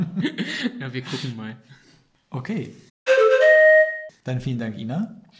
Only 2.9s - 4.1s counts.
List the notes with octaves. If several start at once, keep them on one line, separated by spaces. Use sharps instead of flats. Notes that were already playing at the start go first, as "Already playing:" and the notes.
C5
A4
C5
D#5